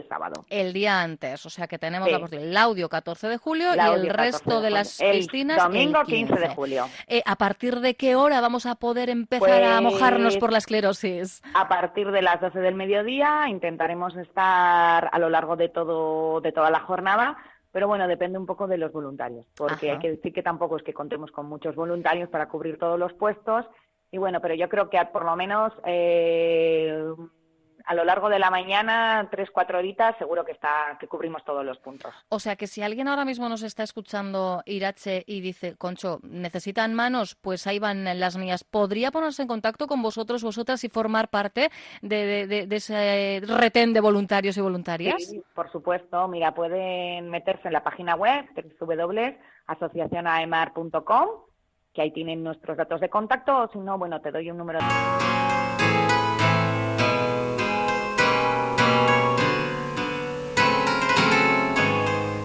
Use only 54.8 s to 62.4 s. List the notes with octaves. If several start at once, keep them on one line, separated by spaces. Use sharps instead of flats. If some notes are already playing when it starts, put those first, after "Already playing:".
Already playing: F#2 A#2 F#3 A#3 C#4
C#5
A#2 F#3 A#3 C#4 C5
C5
A2 E3 A3 C4 G#4
B4
A2 E3 A3 C4
B2 G#3 B3
B2 G#3 B3 C5
C5
B2 G3 A#3 C#4 B4
B2 G3 A#3 C#4 B4
C#5
D3 F#3 B3 C5
D3 F#3 B3
C#3 F#3 A3 C4 B4
A#4
C5
B4
C#3 F#3 A3 C4 A#4
A4
G#2 D#3 G#3 B3 C#5
C5